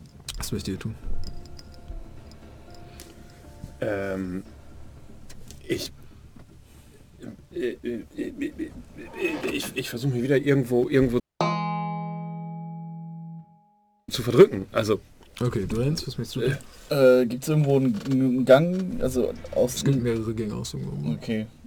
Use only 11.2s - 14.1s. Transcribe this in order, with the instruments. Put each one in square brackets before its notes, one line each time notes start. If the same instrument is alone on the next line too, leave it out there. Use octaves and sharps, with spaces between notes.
[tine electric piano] E3 [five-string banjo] G#3